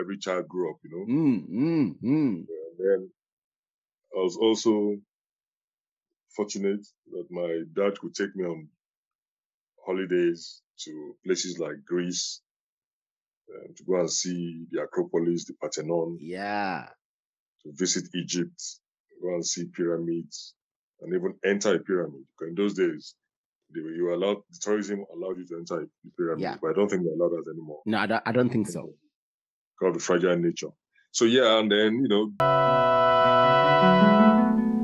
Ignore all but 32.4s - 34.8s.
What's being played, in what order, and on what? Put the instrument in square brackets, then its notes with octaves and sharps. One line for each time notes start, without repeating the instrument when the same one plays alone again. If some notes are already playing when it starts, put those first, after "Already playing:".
Already playing: [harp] C#3 [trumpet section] F#4 B4 E5
[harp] B2
B2
C#3
D3
F#3
G#3
A3
B3
B3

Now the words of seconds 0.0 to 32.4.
every child grew up, you know. Mm, mm, mm. And then I was also fortunate that my dad could take me on holidays to places like Greece um, to go and see the Acropolis, the Parthenon, Yeah. to visit Egypt, go and see pyramids, and even enter a pyramid. Because in those days, you were allowed, the tourism allowed you to enter the pyramid, Yeah. but I don't think they allow that anymore. No, I don't, I don't think so. Called the fragile nature. So yeah, and then, you know,